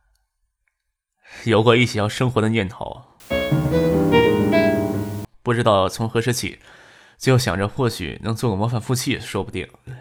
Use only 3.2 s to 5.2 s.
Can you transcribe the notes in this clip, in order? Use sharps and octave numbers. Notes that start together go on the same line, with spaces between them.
B1 B2 C#5
D#2 D#3
D#3
E2 E3 B4
G2 G3
A#2 A#3 A#4
G#2 G#3
G2 G3
G#2 E4
G#2
G#2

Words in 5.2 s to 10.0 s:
不知道从何时起，就想着或许能做个模范夫妻也说不定。